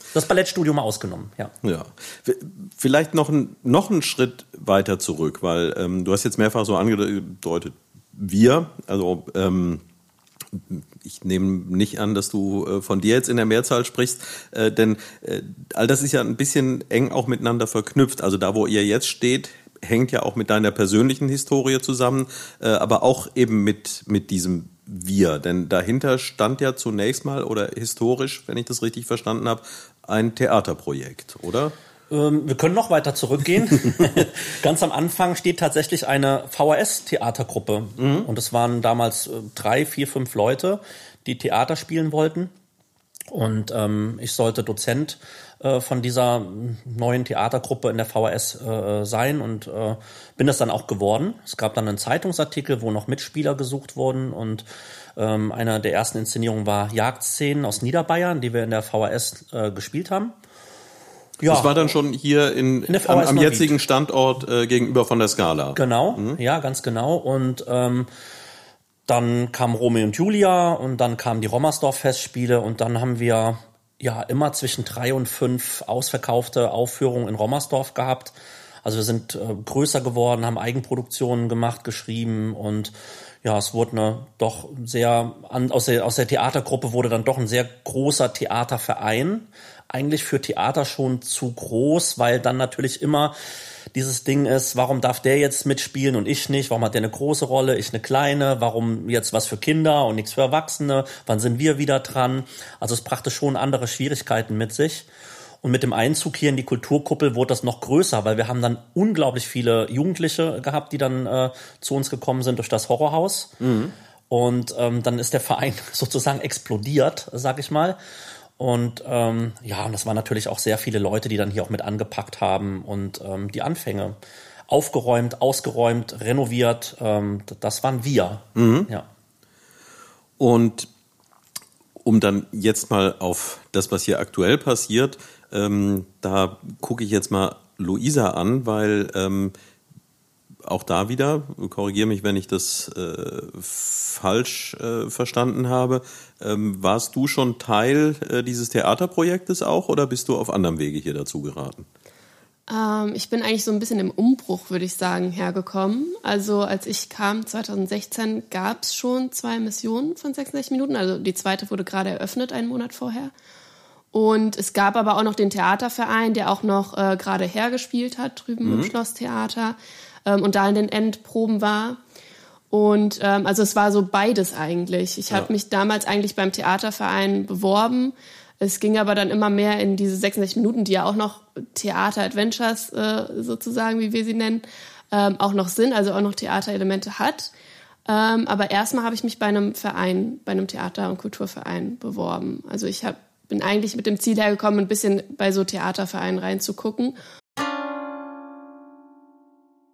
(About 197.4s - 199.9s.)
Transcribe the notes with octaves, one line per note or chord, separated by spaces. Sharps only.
C#4 D4 F4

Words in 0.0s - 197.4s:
Das Ballettstudium ausgenommen, ja. Ja. Vielleicht noch, ein, noch einen Schritt weiter zurück, weil ähm, du hast jetzt mehrfach so angedeutet, wir, also ähm, ich nehme nicht an, dass du äh, von dir jetzt in der Mehrzahl sprichst, äh, denn äh, all das ist ja ein bisschen eng auch miteinander verknüpft. Also da, wo ihr jetzt steht, hängt ja auch mit deiner persönlichen Historie zusammen, aber auch eben mit, mit diesem Wir. Denn dahinter stand ja zunächst mal oder historisch, wenn ich das richtig verstanden habe, ein Theaterprojekt, oder? Ähm, wir können noch weiter zurückgehen. Ganz am Anfang steht tatsächlich eine VHS-Theatergruppe. Mhm. Und es waren damals äh, drei, vier, fünf Leute, die Theater spielen wollten. Und ähm, ich sollte Dozent äh, von dieser neuen Theatergruppe in der VHS äh, sein und äh, bin das dann auch geworden. Es gab dann einen Zeitungsartikel, wo noch Mitspieler gesucht wurden und ähm, einer der ersten Inszenierungen war Jagdszenen aus Niederbayern, die wir in der VHS äh, gespielt haben. Ja. Das war dann schon hier in, in am, am jetzigen Standort äh, gegenüber von der Skala. Genau, mhm. ja, ganz genau. Und ähm, dann kam Romeo und Julia und dann kamen die Rommersdorf-Festspiele und dann haben wir ja immer zwischen drei und fünf ausverkaufte Aufführungen in Rommersdorf gehabt. Also wir sind äh, größer geworden, haben Eigenproduktionen gemacht, geschrieben und ja, es wurde eine doch sehr, an, aus, der, aus der Theatergruppe wurde dann doch ein sehr großer Theaterverein eigentlich für Theater schon zu groß, weil dann natürlich immer dieses Ding ist, warum darf der jetzt mitspielen und ich nicht? Warum hat der eine große Rolle, ich eine kleine? Warum jetzt was für Kinder und nichts für Erwachsene? Wann sind wir wieder dran? Also es brachte schon andere Schwierigkeiten mit sich. Und mit dem Einzug hier in die Kulturkuppel wurde das noch größer, weil wir haben dann unglaublich viele Jugendliche gehabt, die dann äh, zu uns gekommen sind durch das Horrorhaus. Mhm. Und ähm, dann ist der Verein sozusagen explodiert, sag ich mal. Und ähm, ja, und das waren natürlich auch sehr viele Leute, die dann hier auch mit angepackt haben und ähm, die Anfänge aufgeräumt, ausgeräumt, renoviert. Ähm, das waren wir. Mhm. Ja. Und um dann jetzt mal auf das, was hier aktuell passiert, ähm, da gucke ich jetzt mal Luisa an, weil ähm, auch da wieder, korrigiere mich, wenn ich das äh, falsch äh, verstanden habe, ähm, warst du schon Teil äh, dieses Theaterprojektes auch oder bist du auf anderem Wege hier dazu geraten? Ähm, ich bin eigentlich so ein bisschen im Umbruch, würde ich sagen, hergekommen. Also als ich kam 2016, gab es schon zwei Missionen von 66 Minuten. Also die zweite wurde gerade eröffnet, einen Monat vorher. Und es gab aber auch noch den Theaterverein, der auch noch äh, gerade hergespielt hat, drüben mhm. im Schlosstheater ähm, und da in den Endproben war. Und ähm, also es war so beides eigentlich. Ich habe mich damals eigentlich beim Theaterverein beworben. Es ging aber dann immer mehr in diese 66 Minuten, die ja auch noch Theater-Adventures äh, sozusagen, wie wir sie nennen, ähm, auch noch sind, also auch noch Theaterelemente hat. Ähm, aber erstmal habe ich mich bei einem Verein, bei einem Theater- und Kulturverein beworben. Also ich hab, bin eigentlich mit dem Ziel hergekommen, ein bisschen bei so Theatervereinen reinzugucken